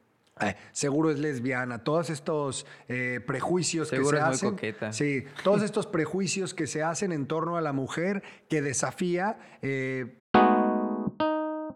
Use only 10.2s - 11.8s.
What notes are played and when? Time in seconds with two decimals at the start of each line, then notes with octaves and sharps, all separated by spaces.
10.34 G#3 A3 B3 D#4 F#4 G#4
11.20 D#4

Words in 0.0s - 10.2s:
eh, seguro es lesbiana, todos estos eh, prejuicios que se hacen. Sí, todos estos prejuicios que se hacen en torno a la mujer que desafía, eh,